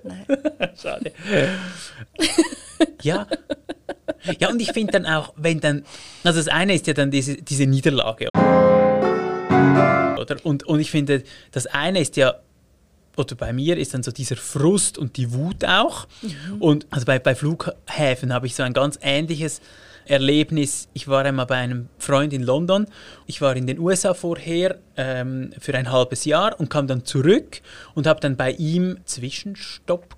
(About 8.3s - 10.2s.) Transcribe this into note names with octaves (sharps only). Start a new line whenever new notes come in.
F2 D3 G#3 C4
F#4 A4
F#2 C#3 F#3 F#5
F4 D5 E5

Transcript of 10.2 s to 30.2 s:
oder? Und, und ich finde, das eine ist ja, oder bei mir ist dann so dieser Frust und die Wut auch. Mhm. Und also bei, bei Flughäfen habe ich so ein ganz ähnliches Erlebnis. Ich war einmal bei einem Freund in London. Ich war in den USA vorher ähm, für ein halbes Jahr und kam dann zurück und habe dann bei ihm Zwischenstopp